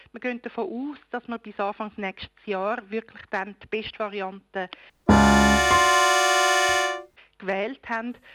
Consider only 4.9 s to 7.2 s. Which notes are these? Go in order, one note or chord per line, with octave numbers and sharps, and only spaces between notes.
C#2 F4 F#4 D5
C6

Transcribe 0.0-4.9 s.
Wir gehen davon aus, dass wir bis Anfang nächstes Jahr wirklich dann die beste Variante